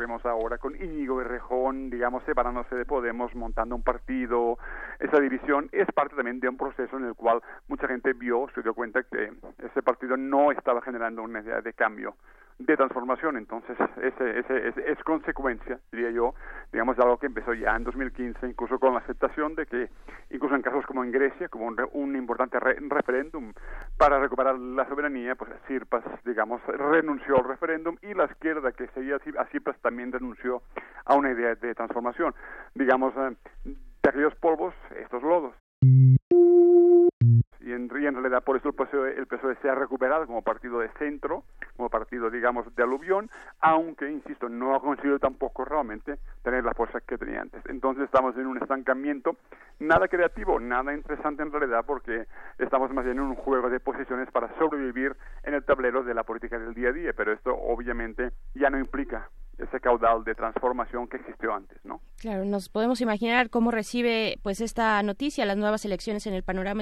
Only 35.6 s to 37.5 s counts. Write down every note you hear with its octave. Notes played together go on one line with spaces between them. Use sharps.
C3
F4
A#2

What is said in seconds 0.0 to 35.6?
vemos ahora con Íñigo y Rejón, digamos, separándose de Podemos, montando un partido, esa división es parte también de un proceso en el cual mucha gente vio, se dio cuenta que ese partido no estaba generando una idea de cambio de transformación. Entonces, ese, ese, es consecuencia, diría yo, digamos, de algo que empezó ya en 2015, incluso con la aceptación de que, incluso en casos como en Grecia, como un, importante referéndum para recuperar la soberanía, pues Sirpas, digamos, renunció al referéndum y la izquierda que seguía a Sirpas también renunció a una idea de transformación. Digamos, eh, de aquellos polvos estos lodos.